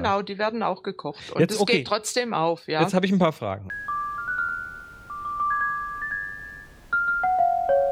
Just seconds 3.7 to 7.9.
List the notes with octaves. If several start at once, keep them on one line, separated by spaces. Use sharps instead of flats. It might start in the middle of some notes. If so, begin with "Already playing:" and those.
Already playing: G#6
D6
F6
F#6
F6
F6
D6
D6
D6
G#6
G#6
A6
G#6
F6
F6
F#5
F5
C#5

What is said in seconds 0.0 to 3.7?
genau. Die werden auch gekocht. Und es okay. geht trotzdem auf, ja. Jetzt habe ich ein paar Fragen.